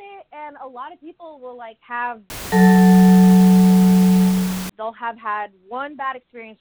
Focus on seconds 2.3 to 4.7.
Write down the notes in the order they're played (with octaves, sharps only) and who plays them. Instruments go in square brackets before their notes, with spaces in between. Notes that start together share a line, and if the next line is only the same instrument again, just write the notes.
[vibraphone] F#3 A4 A5